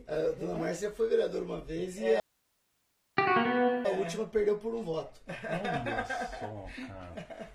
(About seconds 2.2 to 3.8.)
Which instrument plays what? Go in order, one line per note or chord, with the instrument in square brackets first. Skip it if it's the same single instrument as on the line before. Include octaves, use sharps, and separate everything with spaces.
[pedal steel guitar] G4
F#4
A#3
B3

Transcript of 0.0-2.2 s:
A dona Márcia foi vereadora uma vez e É.